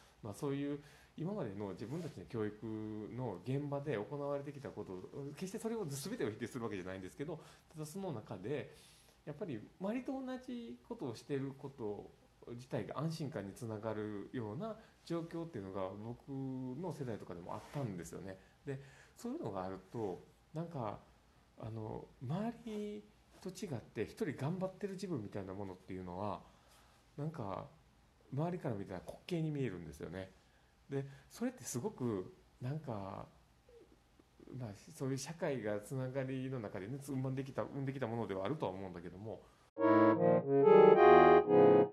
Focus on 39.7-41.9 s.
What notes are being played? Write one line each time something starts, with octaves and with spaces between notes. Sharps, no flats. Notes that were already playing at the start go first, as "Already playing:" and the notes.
A2 D#4 E4 A#4 C#5
A#2 D#3 F3
C#3
D#3 F#3 G3 G#4 A4
E2 F4 F#4 G#4 D#5 G5
A2 C#3 F3 B3 D#4 G#4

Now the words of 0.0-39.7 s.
まあ、そういう今までの自分たちの教育の現場で行われてきたこと決してそれを全てを否定するわけじゃないんですけどただその中でやっぱり周りと同じことをしてること自体が安心感につながるような状況っていうのが僕の世代とかでもあったんですよね。でそういうのがあるとなんかあの周りと違って一人頑張ってる自分みたいなものっていうのはなんか周りから見たら滑稽に見えるんですよね。でそれってすごくなんか、まあ、そういう社会がつながりの中でね生んできた生んできたものではあるとは思うんだけども